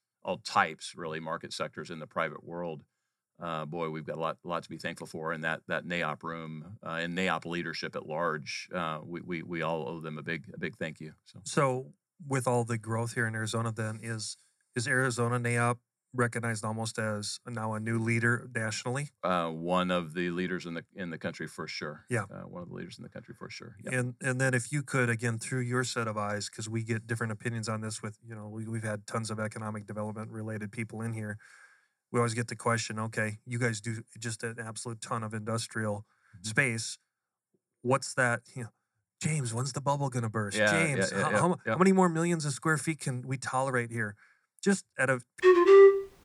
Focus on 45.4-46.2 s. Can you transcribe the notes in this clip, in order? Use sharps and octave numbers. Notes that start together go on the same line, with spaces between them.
F#4
F4
G4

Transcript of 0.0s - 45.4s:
all types really market sectors in the private world uh, boy, we've got a lot, lot to be thankful for, and that that NAIOP room uh, and NAIOP leadership at large, uh, we, we we all owe them a big a big thank you. So So, with all the growth here in Arizona, then is is Arizona NAIOP recognized almost as now a new leader nationally? uh, one of the leaders in the in the country for sure. Yeah. uh, one of the leaders in the country for sure. Yeah. And and then if you could again through your set of eyes, because we get different opinions on this. With you know we, we've had tons of economic development related people in here. We always get the question, okay, you guys do just an absolute ton of industrial Mhm. space. What's that? You know, James, when's the bubble going to burst? Yeah, James, yeah, how, yeah, how, yeah. how many more millions of square feet can we tolerate here? Just at a